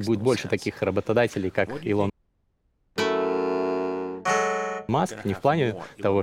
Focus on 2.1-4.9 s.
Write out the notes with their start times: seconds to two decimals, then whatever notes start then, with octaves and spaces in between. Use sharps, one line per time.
2.98 F#2 A3 E4
4.26 F#3 G#3 A4